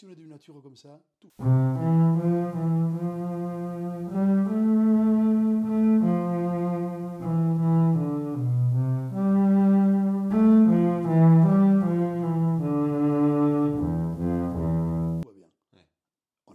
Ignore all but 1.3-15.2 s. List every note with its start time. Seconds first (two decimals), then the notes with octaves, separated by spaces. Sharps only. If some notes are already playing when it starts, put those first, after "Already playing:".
1.40 C3
1.79 E3
2.18 F3
2.57 E3
2.96 F3
4.11 G3
4.50 A3
5.66 A3
6.04 F3
7.21 E3
7.60 E3
7.98 D3
8.36 B2
8.75 C3
9.14 G3
10.31 A3
10.69 F3
11.08 E3
11.47 G3
11.85 F3
12.23 E3
12.62 D3
13.78 E2
14.18 F2
14.57 E2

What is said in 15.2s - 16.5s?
va bien. Ouais. On